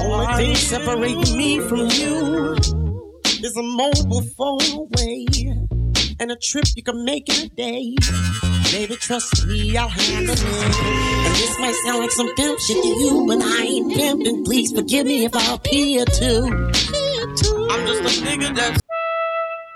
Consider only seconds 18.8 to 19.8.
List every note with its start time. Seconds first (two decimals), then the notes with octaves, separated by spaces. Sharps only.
18.89 E5